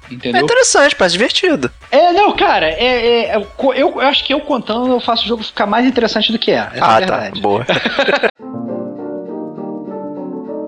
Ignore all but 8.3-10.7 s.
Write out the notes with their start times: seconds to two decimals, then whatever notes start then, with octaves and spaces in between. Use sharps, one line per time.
8.39 A3 C4
8.53 A#2
8.68 G3 D4 G4 C5
8.84 D3
8.98 A3 D4 F#4 A#4
9.13 F#3
9.28 A#3 D#4 G4
9.43 D#3
9.57 G3 A#3 D#4 G4
9.73 D3
9.87 G3 D4 A4
10.02 D3
10.17 F#3 C4
10.32 A3
10.47 D#4 A4 D5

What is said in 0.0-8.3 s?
Entendeu? É interessante, parece divertido. É, não, cara, é, é, é eu, eu, acho que eu contando eu faço o jogo ficar mais interessante do que é. ah, é tá, boa.